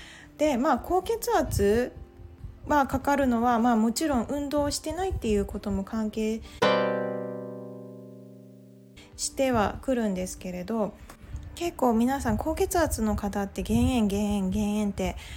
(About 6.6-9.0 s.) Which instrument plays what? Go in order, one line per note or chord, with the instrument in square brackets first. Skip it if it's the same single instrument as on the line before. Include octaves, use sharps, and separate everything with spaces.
[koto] B2 G3 C4 G4 B4 G5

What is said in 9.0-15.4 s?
してはくるんですけれど結構皆さん高血圧の方って減塩減塩減塩って